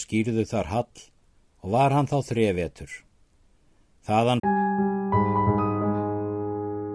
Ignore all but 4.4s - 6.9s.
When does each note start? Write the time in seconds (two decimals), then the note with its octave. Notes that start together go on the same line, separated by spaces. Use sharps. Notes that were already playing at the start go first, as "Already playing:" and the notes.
4.43 G3 G#5
4.78 G3
5.12 G#2 B5
5.36 B5
5.47 G#2
5.58 D#6
5.81 G#3